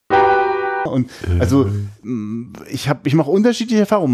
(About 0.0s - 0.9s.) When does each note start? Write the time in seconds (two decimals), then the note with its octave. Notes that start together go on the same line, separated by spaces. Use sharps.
0.10 F#4 G4 B4 G5 A#5